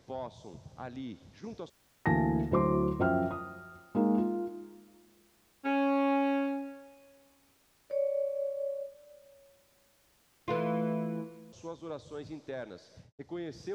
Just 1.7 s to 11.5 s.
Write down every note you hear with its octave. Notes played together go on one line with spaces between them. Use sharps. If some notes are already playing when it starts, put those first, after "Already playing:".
D2 E3 A#3 G#5 A5 A#6
D2 F#3 E4 C5 C6 D6
F#2 F3 C5 E5 G5 F6
D#6
G#3 A#3 D#4
F4
C#4
C#5 D5
E3 A3 F4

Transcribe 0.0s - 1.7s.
possam ali, junto às